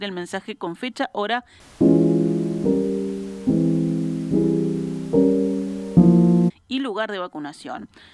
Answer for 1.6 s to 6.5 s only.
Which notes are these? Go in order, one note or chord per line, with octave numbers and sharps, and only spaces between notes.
E3 G#3 C#4 F4
G3 C#4 G4 A#4
E3 G#3 C4
E3 G3 C4 E4 G#4
G3 C#4 G4 A#4
F3 A#3 E4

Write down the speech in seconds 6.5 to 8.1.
y lugar de vacunación.